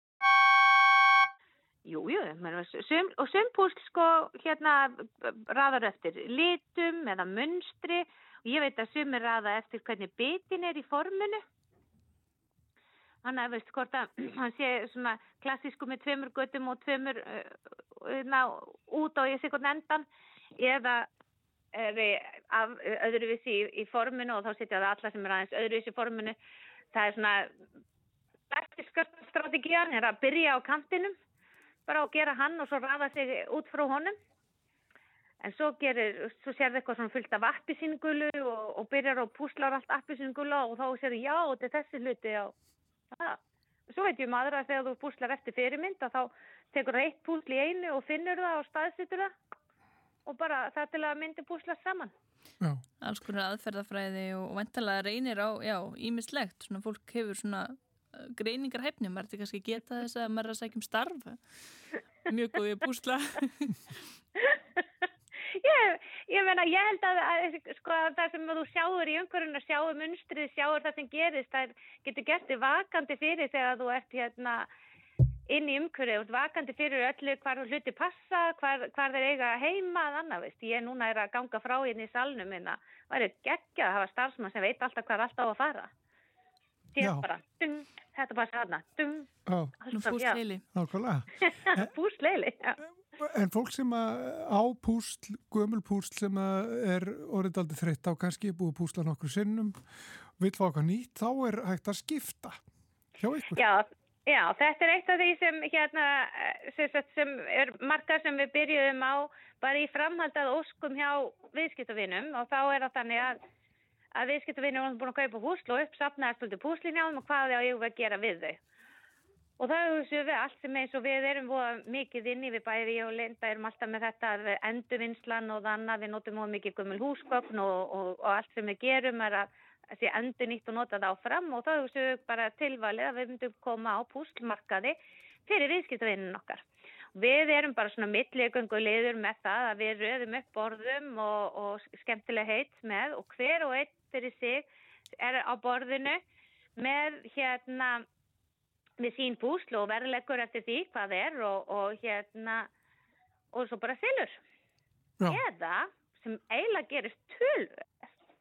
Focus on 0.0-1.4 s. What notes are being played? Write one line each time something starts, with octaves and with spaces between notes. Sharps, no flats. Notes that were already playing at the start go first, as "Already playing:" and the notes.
G5 C#6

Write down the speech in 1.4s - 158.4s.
jújú, jú, og sömpúsl sko hérna raðar eftir litum eða munstri og ég veit að sömur raða eftir hvernig bitin er í forminu. Þannig að veist hvort að hann sé svona klassísku með tveimur göttum og tveimur uh, ná, út á ég sé hvort endan eða er öðruvísi í, í forminu og þá setja það alla sem er aðeins öðruvísi í forminu. Það er svona strategían er að byrja á kantinum bara að gera hann og svo rafa sig út frá honum. En svo gerir, svo sér það eitthvað svona fullt af appisingulu og, og byrjar og púslar allt appisingulu og þá sér það já, þetta er þessi hluti Það. Svo veit ég um aðra að þegar þú púslar eftir fyrirmynd að þá tekur það eitt púsl í einu og finnur það og staðsýtur það og bara það til að myndi púsla saman. Já. Alls konar aðferðafræði og ventalega reynir á, já, ímislegt. Svona fólk hefur svona greiningar hefni, maður ertu kannski geta þess að maður er að segja um starf. Mjög góðið púsla. Ég, ég meina, ég held að, að sko, það sem þú sjáur í umhverjum og sjáur munstrið, sjáur það sem gerist, það getur gert þig vakandi fyrir þegar þú ert hérna inn í umhverju, vakandi fyrir öllu hvar hluti passa, hvar, hvar þeir eiga heima, að veist, ég núna er að ganga frá hérna í salnum minna, það er geggja að hafa starfsmann sem veit alltaf hvað alltaf á að fara. Sér bara, dung, þetta passa hana, dung, alltaf, já. Nákvæmlega. Púsleili, já. En fólk sem á púsl, gömul púsl sem er orðið aldrei þreytt á kannski, búið púsla nokkur sinnum, vil fá eitthvað nýtt, þá er hægt að skipta hjá ykkur. Já, já þetta er eitt af því sem, hérna, sem, sem er margar sem við byrjuðum á bara í framhaldað óskum hjá viðskiptavinum og þá er það þannig að, að viðskiptavinum er búin að kaupa púsl og uppsapnaðast út í púslinjáðum og hvað er að gera við þau. Og það hugsaum við allt sem eins og við erum mikið inni við bæði og Linda erum alltaf með þetta endurvinnslan og þannig að við notum mikið gummul húsgögn og, og, og allt sem við gerum er að sé endur nýtt og nota það áfram og það hugsaum við bara tilvalið að við myndum koma á púslmarkaði fyrir viðskiptavinnun okkar. Við erum bara svona milligöngu liður með það að við röðum upp borðum og, og skemmtilega heit með og hver og einn fyrir sig er á borðinu með hérna með sín búslu og verðleikur eftir því hvað er og, og hérna og svo bara selur. Já. Eða sem eiginlega gerist tölver